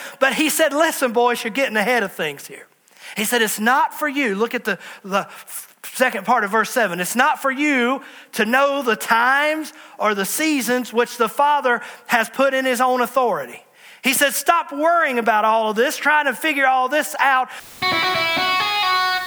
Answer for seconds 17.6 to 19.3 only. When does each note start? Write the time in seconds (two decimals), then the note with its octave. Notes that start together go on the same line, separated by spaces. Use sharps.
17.83 F#4
17.93 E4
18.03 F#4
18.15 E4
18.38 F#4
18.60 G#4
18.83 F#4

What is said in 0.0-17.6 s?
But he said, Listen, boys, you're getting ahead of things here. He said, It's not for you. Look at the, the second part of verse 7. It's not for you to know the times or the seasons which the Father has put in His own authority. He said, Stop worrying about all of this, trying to figure all this out.